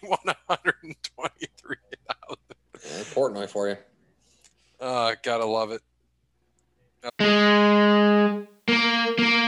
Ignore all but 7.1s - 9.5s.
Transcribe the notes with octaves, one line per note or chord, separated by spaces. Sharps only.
G#3
A#3
A#3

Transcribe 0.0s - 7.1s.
won 123 thousand. Yeah, Portnoy for you. Uh, gotta love it. I